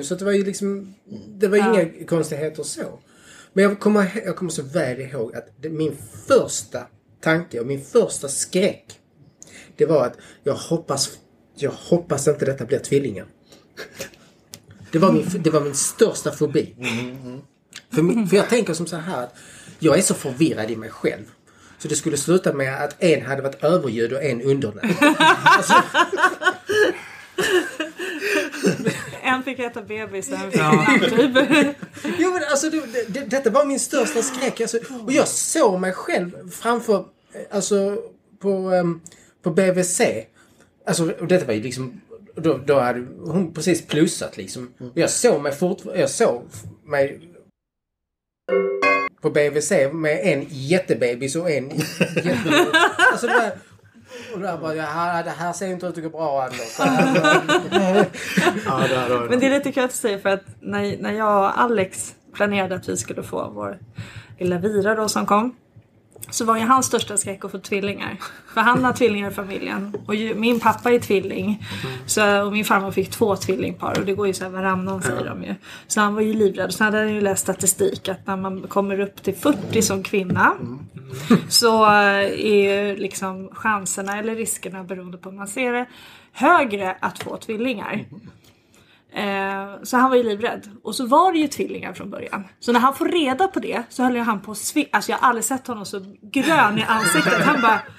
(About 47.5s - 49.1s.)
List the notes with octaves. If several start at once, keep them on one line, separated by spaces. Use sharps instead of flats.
G4 B4 C5
C#4 B4 D5 C#6 C7 D#7